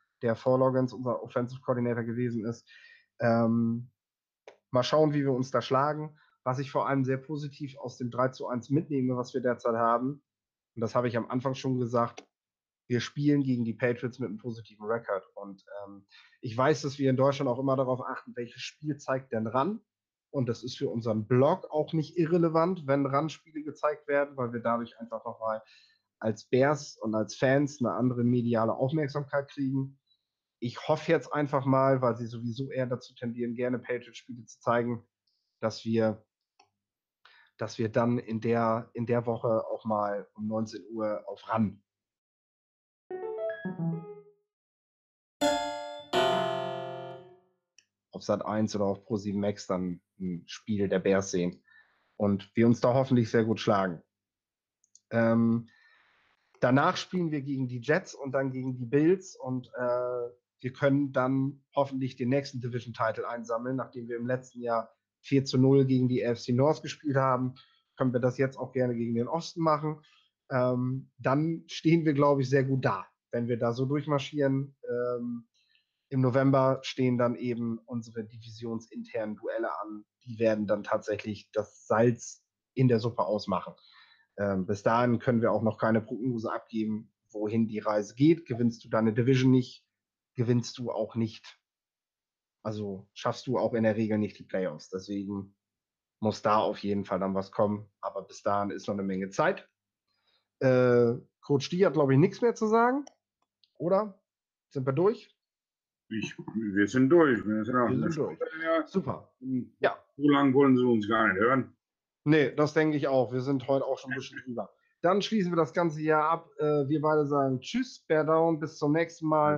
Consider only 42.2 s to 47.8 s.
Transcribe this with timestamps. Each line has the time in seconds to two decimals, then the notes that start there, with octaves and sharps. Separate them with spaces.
43.11 F#4
43.23 A4
43.38 E5
43.50 G#6
43.65 F#3
43.79 E3
43.93 G#4
45.41 D4 F5 G#5
46.13 C3 F3 B3 F#4
46.32 F#3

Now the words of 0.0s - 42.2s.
der vor Logans unser Offensive Coordinator gewesen ist. Ähm, mal schauen, wie wir uns da schlagen. Was ich vor allem sehr positiv aus dem 3 zu 1 mitnehme, was wir derzeit haben, und das habe ich am Anfang schon gesagt, wir spielen gegen die Patriots mit einem positiven Rekord. Und ähm, ich weiß, dass wir in Deutschland auch immer darauf achten, welches Spiel zeigt denn ran. Und das ist für unseren Blog auch nicht irrelevant, wenn Randspiele gezeigt werden, weil wir dadurch einfach nochmal als Bears und als Fans eine andere mediale Aufmerksamkeit kriegen. Ich hoffe jetzt einfach mal, weil sie sowieso eher dazu tendieren, gerne Patriot-Spiele zu zeigen, dass wir, dass wir dann in der, in der Woche auch mal um 19 Uhr auf RAN,